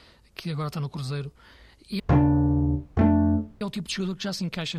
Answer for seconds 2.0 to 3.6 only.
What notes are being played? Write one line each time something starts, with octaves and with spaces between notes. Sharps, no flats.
D#2 C#3 C#4 D4
F2 A3 D4